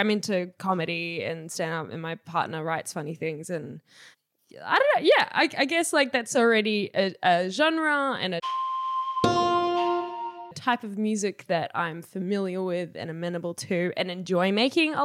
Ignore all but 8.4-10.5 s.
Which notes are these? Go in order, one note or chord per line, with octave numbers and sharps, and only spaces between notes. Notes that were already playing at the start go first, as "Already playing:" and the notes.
C6
F4
A#5